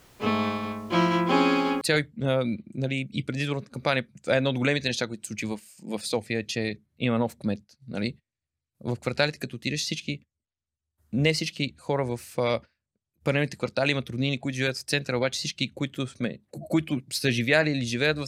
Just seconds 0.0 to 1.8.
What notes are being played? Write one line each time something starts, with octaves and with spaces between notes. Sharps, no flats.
G#2 A3
F3 E4
C4 C#4 G#4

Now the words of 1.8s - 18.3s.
цяло а, нали, и предизборната кампания, това е едно от големите неща, които се случи в, в София, че има нов кмет. Нали? В кварталите, като отидеш всички, не всички хора в панелните квартали имат роднини, които живеят в центъра, обаче всички, които, сме, ко- които са живяли или живеят в